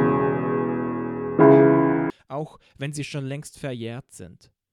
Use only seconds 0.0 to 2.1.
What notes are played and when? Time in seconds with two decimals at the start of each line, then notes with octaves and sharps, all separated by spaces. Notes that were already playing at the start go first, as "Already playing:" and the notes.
Already playing: E1 E2 C#3
1.39 C#2 C#3 E3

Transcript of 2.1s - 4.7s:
auch wenn sie schon längst verjährt sind.